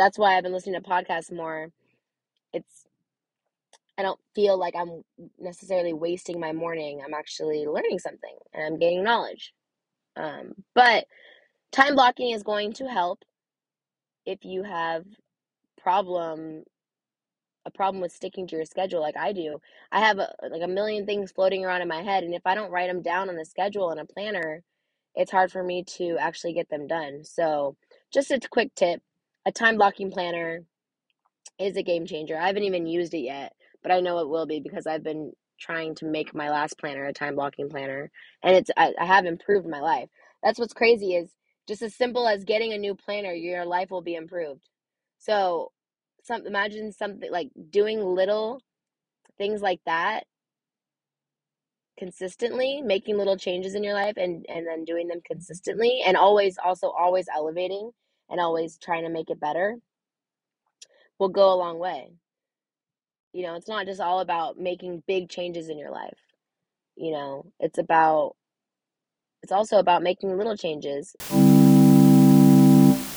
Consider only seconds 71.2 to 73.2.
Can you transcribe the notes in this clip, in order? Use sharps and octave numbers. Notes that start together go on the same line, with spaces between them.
D3 G3 C4 E4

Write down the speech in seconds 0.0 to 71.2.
that's why I've been listening to podcasts more. It's I don't feel like I'm necessarily wasting my morning. I'm actually learning something and I'm gaining knowledge. Um, but time blocking is going to help if you have problem a problem with sticking to your schedule like I do. I have a, like a million things floating around in my head and if I don't write them down on a schedule and a planner, it's hard for me to actually get them done. So, just a quick tip, a time blocking planner is a game changer. I haven't even used it yet, but I know it will be because I've been trying to make my last planner a time blocking planner and it's I, I have improved my life. That's what's crazy is just as simple as getting a new planner, your life will be improved. So, some imagine something like doing little things like that consistently, making little changes in your life and and then doing them consistently and always also always elevating and always trying to make it better will go a long way. You know, it's not just all about making big changes in your life. You know, it's about it's also about making little changes